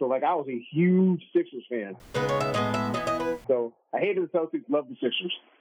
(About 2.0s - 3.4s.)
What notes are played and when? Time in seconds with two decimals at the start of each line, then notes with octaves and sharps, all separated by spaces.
2.14 C#3 G#3 B3 D#4 B4
2.29 C#5
2.40 E5
2.54 A2 G#3 B3 D#5
2.74 E5
2.94 E3 B3 E4 D#5
3.07 D#5
3.20 B4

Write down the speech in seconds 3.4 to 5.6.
So I hated the Celtics, loved the Sixers.